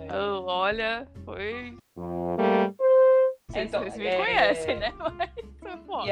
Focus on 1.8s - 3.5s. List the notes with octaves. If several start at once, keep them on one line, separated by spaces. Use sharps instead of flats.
F2
G#2 G3 A3 A#3
C5